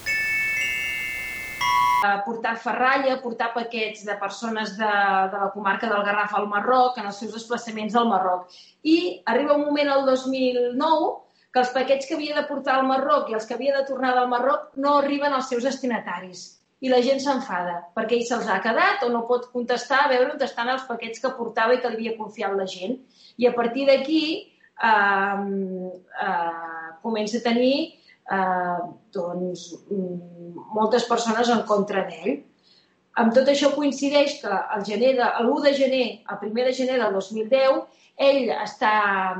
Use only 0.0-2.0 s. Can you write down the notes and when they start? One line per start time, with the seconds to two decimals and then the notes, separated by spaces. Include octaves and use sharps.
0.06 A6 C#7 E7
0.57 C7 F7
1.61 B5 C#6 B6 C7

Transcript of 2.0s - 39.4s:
portar ferralla, a portar paquets de persones de, de la comarca del Garraf al Marroc, en els seus desplaçaments al Marroc. I arriba un moment al 2009 que els paquets que havia de portar al Marroc i els que havia de tornar del Marroc no arriben als seus destinataris i la gent s'enfada perquè ell se'ls ha quedat o no pot contestar a veure on estan els paquets que portava i que li havia confiat la gent. I a partir d'aquí eh, eh, comença a tenir eh, doncs, moltes persones en contra d'ell. Amb tot això coincideix que el gener de, l'1 de gener, el 1 de gener del 2010, ell està